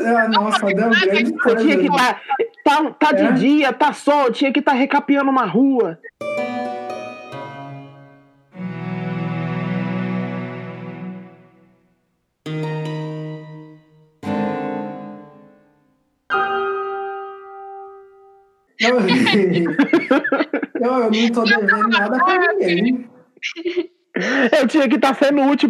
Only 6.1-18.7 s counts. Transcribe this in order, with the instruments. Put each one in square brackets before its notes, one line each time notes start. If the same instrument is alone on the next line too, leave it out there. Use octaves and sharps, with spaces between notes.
[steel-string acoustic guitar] D5
B3
F#4
D#5
C#3
[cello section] B2 E3 F#3
[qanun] D#3
A#5
B5
[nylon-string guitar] D3 D#3 G#3 C4 D4
[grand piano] G4 D#6 F6 G6